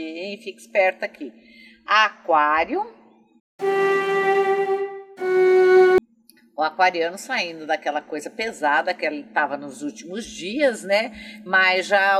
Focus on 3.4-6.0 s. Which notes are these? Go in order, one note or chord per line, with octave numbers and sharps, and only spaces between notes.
G4
F#4